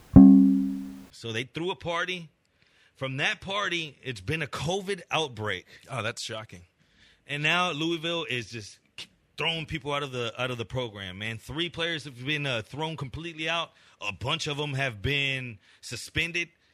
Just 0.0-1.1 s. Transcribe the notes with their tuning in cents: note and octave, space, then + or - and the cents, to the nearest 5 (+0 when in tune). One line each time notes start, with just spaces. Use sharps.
G3 +0 C#4 -45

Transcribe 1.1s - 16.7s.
So they threw a party. From that party, it's been a COVID outbreak. Oh, that's shocking. and now Louisville is just throwing people out of the out of the program. Man, three players have been uh, thrown completely out. A bunch of them have been suspended.